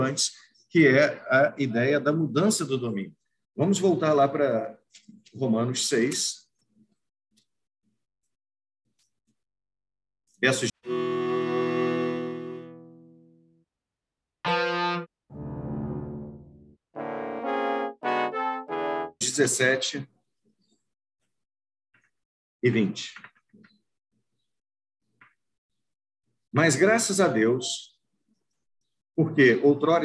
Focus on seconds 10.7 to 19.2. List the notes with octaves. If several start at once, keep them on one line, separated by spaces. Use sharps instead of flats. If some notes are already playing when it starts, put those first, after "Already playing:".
B2 E3 B3 F#4
F3 B4 A5
F1 D2
D2 A2 D3 E3 A#3
A#3 C4 C#4 F4 G#4
D3 G#3 B3 D#4 F#4
C4 A4
E2 D3 E3 D4 G#4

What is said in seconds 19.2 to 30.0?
17 e 20. Mas graças a Deus, porque outrora